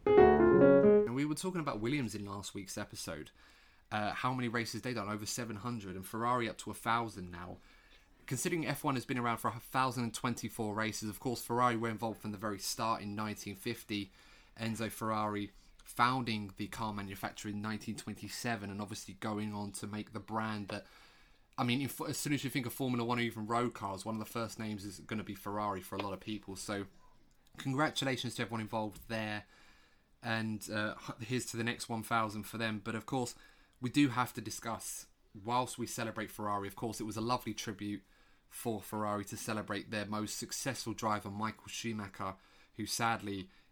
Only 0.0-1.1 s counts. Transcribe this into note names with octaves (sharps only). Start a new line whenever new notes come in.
G#4
D2 F#4
F4
C#3 F#3
C#4
G#3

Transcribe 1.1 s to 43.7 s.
And we were talking about Williams in last week's episode. Uh, how many races they done? Over 700, and Ferrari up to a thousand now. Considering F1 has been around for 1,024 races, of course, Ferrari were involved from the very start in 1950. Enzo Ferrari founding the car manufacturer in 1927, and obviously going on to make the brand that I mean, if, as soon as you think of Formula One or even road cars, one of the first names is going to be Ferrari for a lot of people. So, congratulations to everyone involved there, and uh, here's to the next 1,000 for them. But of course, we do have to discuss, whilst we celebrate Ferrari, of course, it was a lovely tribute for Ferrari to celebrate their most successful driver, Michael Schumacher, who sadly